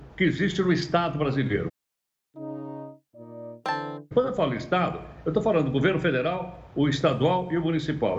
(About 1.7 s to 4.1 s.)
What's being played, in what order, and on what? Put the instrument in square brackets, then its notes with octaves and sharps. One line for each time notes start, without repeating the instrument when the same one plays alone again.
[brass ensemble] C#3 D#4
A#2 D#4 D5
[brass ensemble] D3 E3 [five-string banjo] C4 A5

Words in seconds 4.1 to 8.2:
Quando eu falo Estado, eu estou falando do governo federal, o estadual e o municipal.